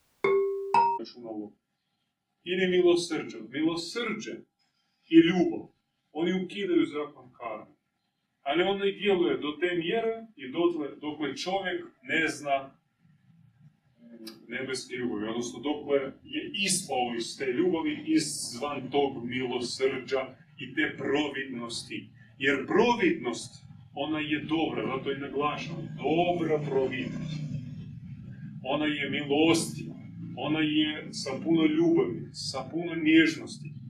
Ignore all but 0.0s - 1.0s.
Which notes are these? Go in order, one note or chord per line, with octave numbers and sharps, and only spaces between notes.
G4
A#5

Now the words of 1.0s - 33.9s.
računalu. Ili milosrđe. Milosrđe i ljubav. Oni ukidaju zakon karme. Ali on ne djeluje do te mjere i dotle, dokle čovjek ne zna nebeske ljubavi, odnosno dokle je ispao iz te ljubavi, izvan tog milosrđa i te providnosti. Jer providnost ona je dobra, zato je naglašeno, dobra providnost. Ona je milostiva, ona je sa puno ljubavi, sa puno nježnosti.